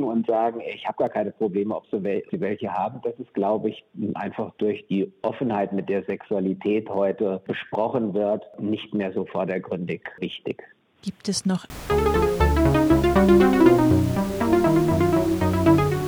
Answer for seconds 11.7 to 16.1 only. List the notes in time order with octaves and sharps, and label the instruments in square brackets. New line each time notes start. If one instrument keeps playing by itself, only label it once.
[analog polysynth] D2 G#4
A4
G#4
F3 A4
G#4
D2 A4
E4
C#3
D#4
C#2 E4
F4
G3 F#4
F4
C4 F#4
F#4
E4
B2 F4
D#4
F#2
G3
A#3 E4
F4
D#3 E4
F4
F#2 E4
F4
F#3 E4
F#2 D#4
E4
D3 E4
G#4
F#4